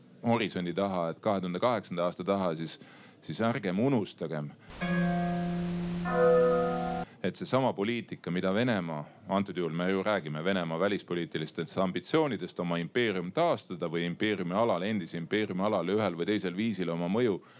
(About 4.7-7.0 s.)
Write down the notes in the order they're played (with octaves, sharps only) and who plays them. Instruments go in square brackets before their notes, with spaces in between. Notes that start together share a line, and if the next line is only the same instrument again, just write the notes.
[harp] F3 C#5
[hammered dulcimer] G#3 B3 F4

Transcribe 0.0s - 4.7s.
horisondi taha, et kahe tuhande kaheksanda aasta taha, siis, siis ärgem unustagem,